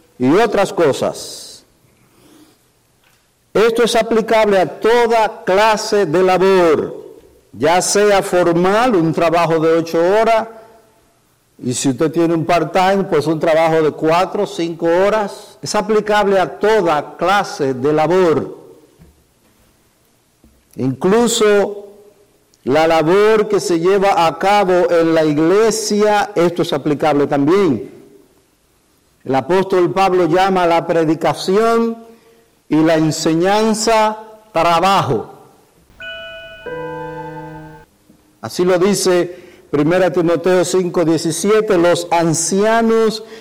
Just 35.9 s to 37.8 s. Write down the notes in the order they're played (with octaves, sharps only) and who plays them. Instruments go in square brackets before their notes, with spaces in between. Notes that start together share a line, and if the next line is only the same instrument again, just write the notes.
[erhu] E5 [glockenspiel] F#6 D#7 F#7
[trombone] D#3 [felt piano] B4 [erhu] A5 [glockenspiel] G6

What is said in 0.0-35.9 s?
y otras cosas. Esto es aplicable a toda clase de labor, ya sea formal, un trabajo de ocho horas, y si usted tiene un part-time, pues un trabajo de cuatro o cinco horas. Es aplicable a toda clase de labor. Incluso la labor que se lleva a cabo en la iglesia, esto es aplicable también. El apóstol Pablo llama la predicación y la enseñanza trabajo.